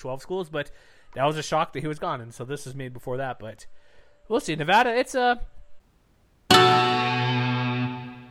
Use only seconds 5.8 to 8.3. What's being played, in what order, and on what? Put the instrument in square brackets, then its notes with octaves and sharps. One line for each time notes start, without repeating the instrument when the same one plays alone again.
[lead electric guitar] B2 [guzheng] F#4 A4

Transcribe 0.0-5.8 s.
Twelve schools. But that was a shock that he was gone, and so this was made before that. But we'll see. Nevada, it's a